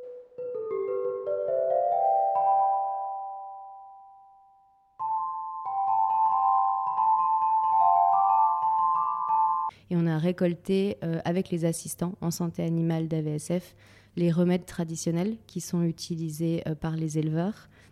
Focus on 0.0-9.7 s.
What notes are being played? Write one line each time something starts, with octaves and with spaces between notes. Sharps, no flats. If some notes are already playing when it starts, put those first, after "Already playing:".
Already playing: B4
B4
A4
G4
B4
B4
B4 D5
C5 E5
D5 F5
E5 G5
G5 B5
A5 C6
G5 B5
A5 C6
A5 C6
C6
G5 B5
B5
A5 C6
A5 C6
A5 C6
A5 C6
G5
F5 A5
G5 B5
B5 D6
A5 C6
A5 C6
A5 C6
B5 D6
A5 C6